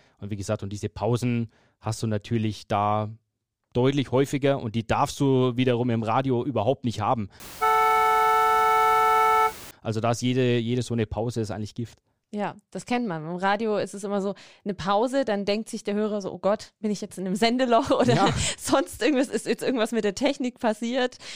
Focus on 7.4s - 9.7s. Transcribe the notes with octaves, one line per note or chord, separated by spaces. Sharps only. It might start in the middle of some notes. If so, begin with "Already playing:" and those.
A4 F#5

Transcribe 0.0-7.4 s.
Und wie gesagt, und diese Pausen hast du natürlich da deutlich häufiger und die darfst du wiederum im Radio überhaupt nicht haben.